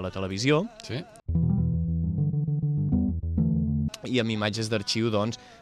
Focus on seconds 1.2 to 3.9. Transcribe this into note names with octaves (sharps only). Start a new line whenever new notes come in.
E2
E3
B2
G3
E2 E3
E2
E2
G2
D3
D3
D3
D3
G2
E2 G3 B3
E2
E2
D3 E3 A3
E2
D3